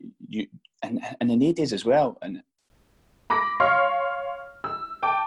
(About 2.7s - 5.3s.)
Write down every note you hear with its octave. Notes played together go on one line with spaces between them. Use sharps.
B5 D6 A#6
C#5 F5 C6 C#6 F6
E6
G5 A5 D6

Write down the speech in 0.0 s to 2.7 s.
you, and, and in the days as well, and